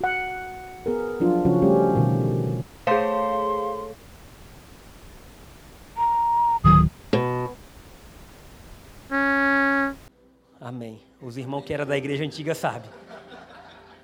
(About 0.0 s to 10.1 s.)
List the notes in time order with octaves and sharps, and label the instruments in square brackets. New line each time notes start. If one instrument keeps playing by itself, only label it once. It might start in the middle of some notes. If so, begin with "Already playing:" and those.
[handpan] F#4 F#5
B3 G#4 A#4
F3 F#3 D4 F4
C#3 F3 C#4 F#4
G3 A3 C#4 G4
B2 D3 D#3
[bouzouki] A3 C5 C#5 [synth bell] G#4 F5 [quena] C6
[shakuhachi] A#5
[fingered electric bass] D1 D#3 F#3 [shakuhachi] D#6
[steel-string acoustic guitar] B2
[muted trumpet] C#4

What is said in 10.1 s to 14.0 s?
Amém. Os irmãos que eram da igreja antiga sabem.